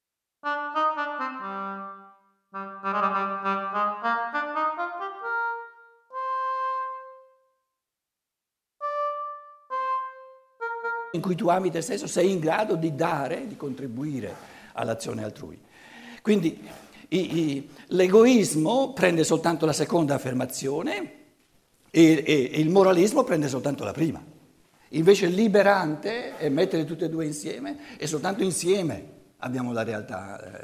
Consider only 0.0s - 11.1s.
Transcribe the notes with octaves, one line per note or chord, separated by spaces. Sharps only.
D4
D#4
D4
C4
G3
G3
G3
G#3
G3
G3
G3
G#3
A#3
D4
D#4
F4
G4
A#4
C5
D5
C5
A#4
A#4